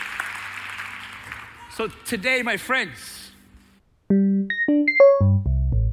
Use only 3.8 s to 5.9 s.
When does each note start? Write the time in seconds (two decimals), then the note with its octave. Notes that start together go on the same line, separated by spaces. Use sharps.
4.10 G3
4.50 A#6
4.68 D4
4.88 C7
5.00 C#5
5.21 G2
5.46 C2
5.72 A1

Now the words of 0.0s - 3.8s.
So today, my friends,